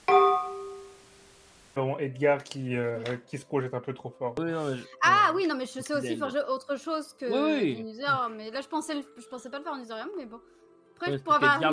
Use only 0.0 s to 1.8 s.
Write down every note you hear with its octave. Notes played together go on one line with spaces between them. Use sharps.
G4 F#5 D#6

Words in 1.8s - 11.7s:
vraiment Edgar qui, euh, qui se projette un peu trop fort. Oui, non, mais je- Ah oui, non, mais je sais aussi forger autre chose que Oui, oui. Nusorium, Mais là, je pensais, je pensais pas le faire en Nusorium, mais bon. Après, Ouais, je pourrais avoir